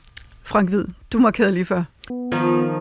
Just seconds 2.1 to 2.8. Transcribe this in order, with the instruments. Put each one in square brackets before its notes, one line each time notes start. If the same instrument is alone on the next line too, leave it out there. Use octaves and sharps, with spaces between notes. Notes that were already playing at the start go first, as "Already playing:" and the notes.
Already playing: [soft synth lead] B3
[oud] D#3 F3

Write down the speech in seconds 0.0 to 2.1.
Frank Hvid, du markerede lige før.